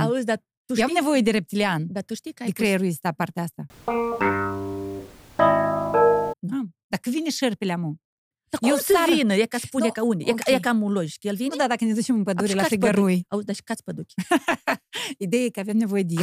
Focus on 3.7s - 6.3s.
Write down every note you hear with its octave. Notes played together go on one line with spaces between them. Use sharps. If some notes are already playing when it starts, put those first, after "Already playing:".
A#3
G2 A#5
G#1 E4 D5 D#5
A#4 D5 A5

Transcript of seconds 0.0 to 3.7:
Auzi, dar tu Eu am știi, nevoie de reptilian. dar tu știi că ai De creierul ăsta, partea asta.